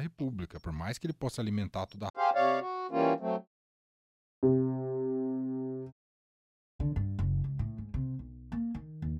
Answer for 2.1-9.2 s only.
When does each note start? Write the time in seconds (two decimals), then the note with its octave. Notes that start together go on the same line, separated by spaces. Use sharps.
2.17 G4 G#4 C5 F5
2.35 C3 C#5 D5 F5
2.60 F#4
2.91 E3 G3 A#3 C#4 F4
3.20 F#3 A3 C4
4.43 C3
6.80 D3
6.96 G2
7.19 F#1
7.44 C#2
7.59 A2
7.78 G#2
7.94 C3
8.19 B1
8.52 A#3
8.75 D#3
9.02 D#2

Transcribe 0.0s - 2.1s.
República. Por mais que ele possa alimentar toda a